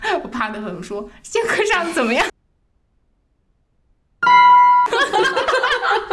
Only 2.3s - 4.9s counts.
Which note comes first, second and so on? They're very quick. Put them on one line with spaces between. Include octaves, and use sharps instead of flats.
F6 B5 C7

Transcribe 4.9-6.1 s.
又